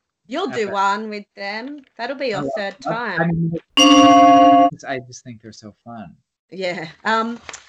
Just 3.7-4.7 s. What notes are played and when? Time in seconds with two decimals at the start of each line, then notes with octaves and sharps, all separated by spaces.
3.77 C#4 D4 C5 F5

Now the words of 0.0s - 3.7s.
You'll do one with them. That'll be your oh, third time. I, mean,